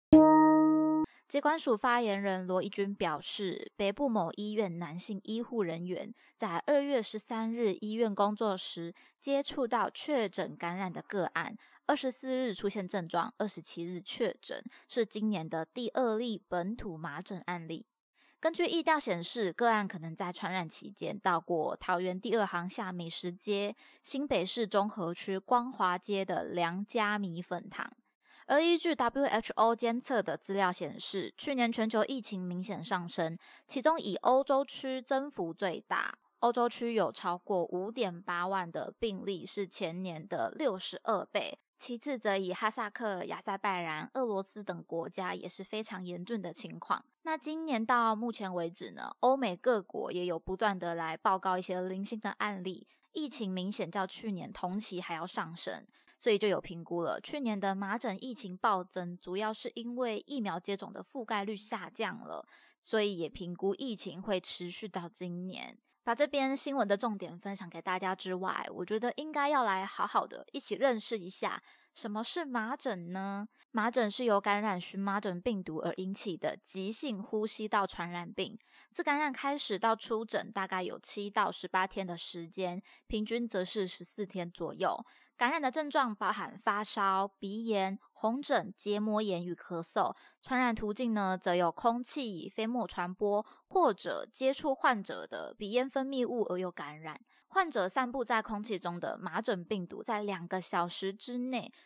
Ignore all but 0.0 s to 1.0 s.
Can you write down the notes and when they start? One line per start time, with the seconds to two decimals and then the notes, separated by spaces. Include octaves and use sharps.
0.13 D#4